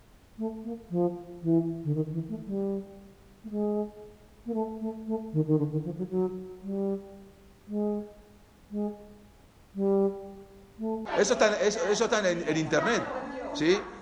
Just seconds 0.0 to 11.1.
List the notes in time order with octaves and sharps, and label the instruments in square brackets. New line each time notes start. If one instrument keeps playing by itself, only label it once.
[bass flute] A3
A#3
F3
E3
D3
D#3
E3
A3
G3
A3
G#3
A#3
A3
A3
A3
D#3
D#3
D3
D#3
F3
F#3
F#3
G3
G#3
G#3
G3
A3